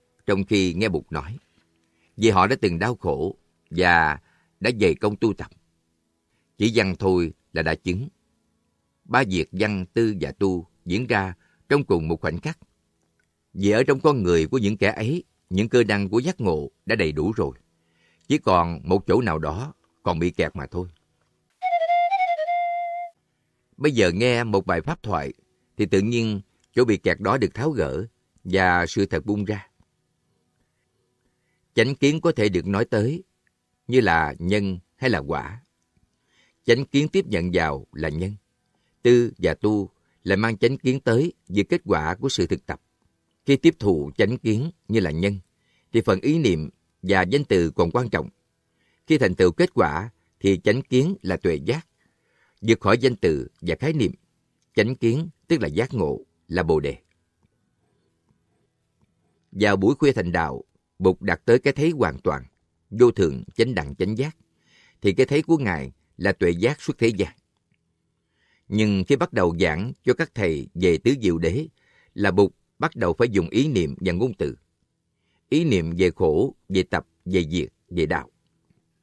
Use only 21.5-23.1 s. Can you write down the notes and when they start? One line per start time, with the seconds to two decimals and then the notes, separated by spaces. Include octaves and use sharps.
21.62 F#5
21.70 F5
21.79 E5
21.87 F5
22.10 G5
22.17 F#5
22.27 F5
22.37 D#5
22.46 F5